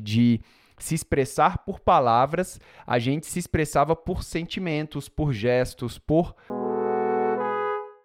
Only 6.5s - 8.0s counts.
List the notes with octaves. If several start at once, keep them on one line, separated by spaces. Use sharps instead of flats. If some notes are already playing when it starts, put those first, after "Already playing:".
Already playing: B2 G#3 B3
F#4 A4
G#4 B4